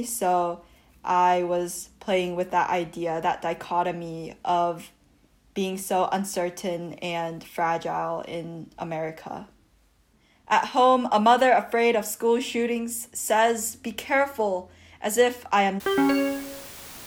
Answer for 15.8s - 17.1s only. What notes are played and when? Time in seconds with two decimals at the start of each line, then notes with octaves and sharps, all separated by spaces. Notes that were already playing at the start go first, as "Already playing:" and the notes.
15.86 G4
15.98 C#4
16.09 C#5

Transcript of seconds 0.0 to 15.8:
So I was playing with that idea, that dichotomy of being so uncertain and fragile in America. At home, a mother afraid of school shootings says, Be careful, as if I am